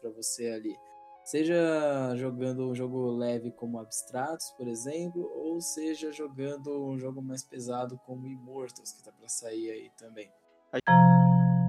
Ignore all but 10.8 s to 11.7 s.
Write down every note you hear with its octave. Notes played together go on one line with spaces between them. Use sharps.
C3 F3 A#5 G#6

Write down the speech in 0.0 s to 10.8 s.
para você ali. Seja jogando um jogo leve como Abstratos, por exemplo, ou seja jogando um jogo mais pesado como Immortals, que tá para sair aí também. A